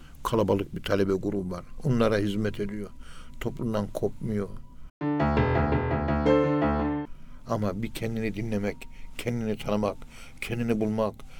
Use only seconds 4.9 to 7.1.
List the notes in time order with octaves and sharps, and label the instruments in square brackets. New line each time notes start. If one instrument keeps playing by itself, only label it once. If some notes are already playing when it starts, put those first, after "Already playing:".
[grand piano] D3
D2
E1
D2
E1
D2
D2
D3 A4 C5
D3
D2
D3